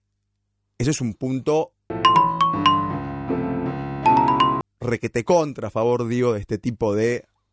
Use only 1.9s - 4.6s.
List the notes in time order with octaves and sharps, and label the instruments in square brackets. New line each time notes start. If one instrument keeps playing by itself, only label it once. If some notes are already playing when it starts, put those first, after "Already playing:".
Already playing: [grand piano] B1 A2 F3 A3
[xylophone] C6
[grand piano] A1 [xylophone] B5
[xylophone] C#6
[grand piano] G2 D3
[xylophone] C6
[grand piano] C#2
C3 F3 A3
C#2
[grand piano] B2 G#3 C#4 E4 [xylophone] A5
[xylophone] A#5
B5
C6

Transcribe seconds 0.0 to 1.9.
eso es un punto